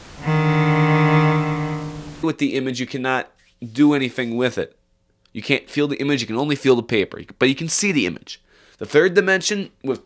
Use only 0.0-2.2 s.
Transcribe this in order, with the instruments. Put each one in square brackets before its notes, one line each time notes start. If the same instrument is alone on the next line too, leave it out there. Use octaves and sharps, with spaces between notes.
[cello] D3 D#3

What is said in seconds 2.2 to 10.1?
with the image, you cannot do anything with it. You can't feel the image, you can only feel the paper, but you can see the image. The third dimension with